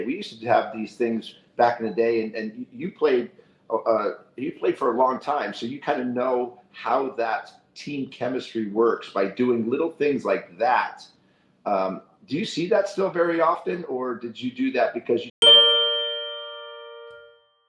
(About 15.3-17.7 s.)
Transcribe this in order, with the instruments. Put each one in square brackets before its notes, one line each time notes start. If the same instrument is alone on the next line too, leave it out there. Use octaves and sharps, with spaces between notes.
[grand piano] A#4 D5 [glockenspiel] G7